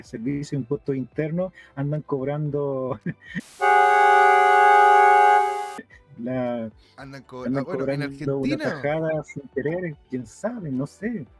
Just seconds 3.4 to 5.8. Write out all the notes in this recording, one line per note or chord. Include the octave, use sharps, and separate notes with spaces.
G4 G#4 C#5 F#5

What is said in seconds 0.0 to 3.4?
Servicio de impuestos internos andan cobrando